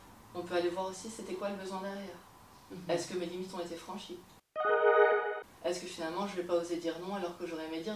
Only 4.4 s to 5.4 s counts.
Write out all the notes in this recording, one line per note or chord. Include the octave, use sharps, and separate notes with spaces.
G#4 A#4 D#5 F#5